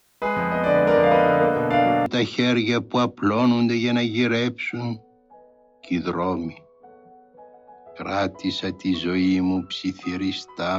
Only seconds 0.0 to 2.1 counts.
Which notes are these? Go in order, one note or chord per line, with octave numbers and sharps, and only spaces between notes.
G#3 G#4 B4
F2
B3 D#5
D3 D5
B4
G#3
A#4 D5
F2
F5
B3 B4 D#5
D3
A#3
B2
D4 D5 F5
F#3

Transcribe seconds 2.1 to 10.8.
τα χέρια που απλώνονται για να γυρέψουν, κι οι δρόμοι. Κράτησα τη ζωή μου ψιθυριστά